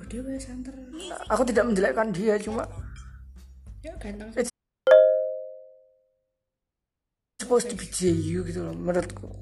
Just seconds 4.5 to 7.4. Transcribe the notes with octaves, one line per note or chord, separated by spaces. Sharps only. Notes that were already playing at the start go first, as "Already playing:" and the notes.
C5 D#5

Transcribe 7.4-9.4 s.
supposed to be Jaehyung gitu loh menurutku.